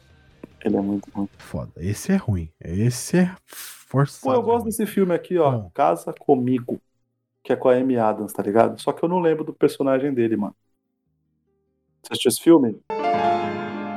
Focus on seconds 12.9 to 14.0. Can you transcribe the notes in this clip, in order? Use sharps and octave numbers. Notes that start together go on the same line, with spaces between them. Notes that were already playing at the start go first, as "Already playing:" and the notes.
Already playing: G#3 A4 A5
D4 F4 F5
G#2 G#5
F4 F5
G#2
G#2
G#2
D4